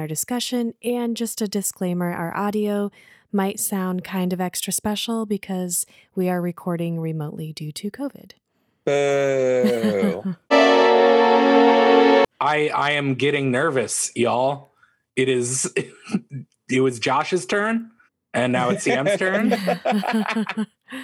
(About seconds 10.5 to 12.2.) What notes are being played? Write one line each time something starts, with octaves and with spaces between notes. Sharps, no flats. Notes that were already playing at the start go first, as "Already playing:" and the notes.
Already playing: A#3 C#4 F#4 A4 D5 E5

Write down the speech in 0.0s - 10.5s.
our discussion. And just a disclaimer our audio might sound kind of extra special because we are recording remotely due to COVID. Boo.